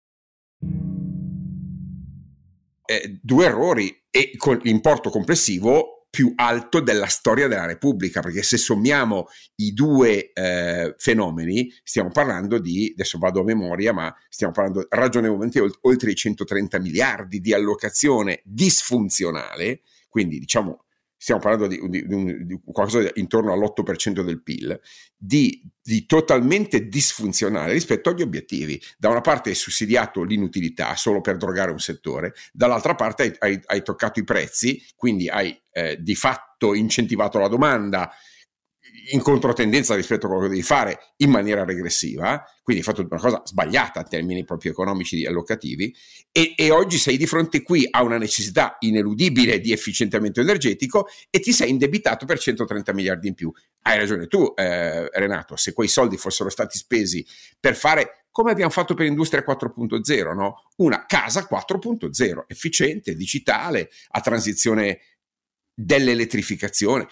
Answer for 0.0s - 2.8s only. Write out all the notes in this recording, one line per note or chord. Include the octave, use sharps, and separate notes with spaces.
F1 C#2 F#2 D#3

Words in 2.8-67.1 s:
eh, due errori e con l'importo complessivo più alto della storia della Repubblica, perché se sommiamo i due eh, fenomeni, stiamo parlando di, adesso vado a memoria, ma stiamo parlando ragionevolmente oltre i 130 miliardi di allocazione disfunzionale, quindi diciamo stiamo parlando di, di, di, di qualcosa intorno all'8% del PIL, di, totalmente disfunzionale rispetto agli obiettivi. Da una parte hai sussidiato l'inutilità solo per drogare un settore, dall'altra parte hai, hai, hai toccato i prezzi, quindi hai eh, di fatto incentivato la domanda, in controtendenza rispetto a quello che devi fare in maniera regressiva, quindi hai fatto una cosa sbagliata in termini proprio economici e allocativi, e, e, oggi sei di fronte qui a una necessità ineludibile di efficientamento energetico e ti sei indebitato per 130 miliardi in più. Hai ragione tu, eh, Renato, se quei soldi fossero stati spesi per fare come abbiamo fatto per Industria 4.0, no? una casa 4.0, efficiente, digitale, a transizione dell'elettrificazione.